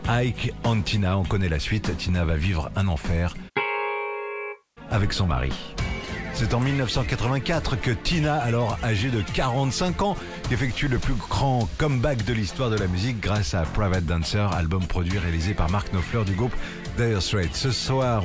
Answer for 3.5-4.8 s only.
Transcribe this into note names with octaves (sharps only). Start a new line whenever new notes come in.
G#4 A#4 C5 C#5 B5